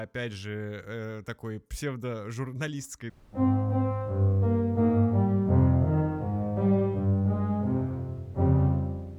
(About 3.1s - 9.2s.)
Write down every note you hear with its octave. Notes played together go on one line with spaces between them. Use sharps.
G#2 C4
C4
G2
A#3
G#2 A#3
G3
F2 C3
D#3
G#2
G3
G2
G#3
F2 C3
F2 C#3 G3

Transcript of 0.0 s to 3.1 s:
опять же, э, такой псевдо-журналистской